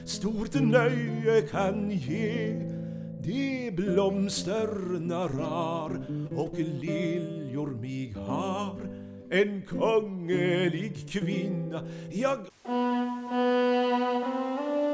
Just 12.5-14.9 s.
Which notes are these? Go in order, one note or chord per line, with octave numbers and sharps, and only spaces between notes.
B3
B3
C4
D4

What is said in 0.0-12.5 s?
stort nöje kan ge. De blomsterna rar och liljor mig har en kunglig kvinna jag